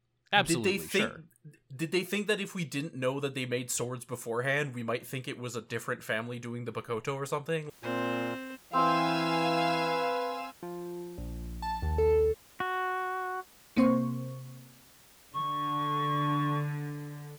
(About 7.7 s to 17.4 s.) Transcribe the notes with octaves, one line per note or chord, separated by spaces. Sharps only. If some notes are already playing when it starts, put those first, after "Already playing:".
A#2 C4 C5
E3 C4 B4 F5 G5 G#5 E6
F3
A#1
A5
D#2
A4
F#4
C3 A#3 C4 C5 C#6
D3 C#6